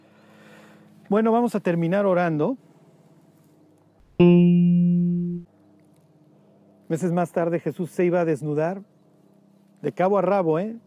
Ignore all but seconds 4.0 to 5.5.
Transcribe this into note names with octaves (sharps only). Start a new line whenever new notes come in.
F3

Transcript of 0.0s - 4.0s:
Bueno, vamos a terminar orando.